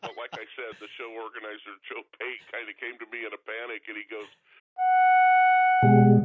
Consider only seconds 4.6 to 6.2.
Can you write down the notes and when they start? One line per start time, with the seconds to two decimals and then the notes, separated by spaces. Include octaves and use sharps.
4.79 F#5
5.82 B2 G3 G#3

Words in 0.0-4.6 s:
but like I said, the show organizer Joe Pate kind of came to me in a panic, and he goes,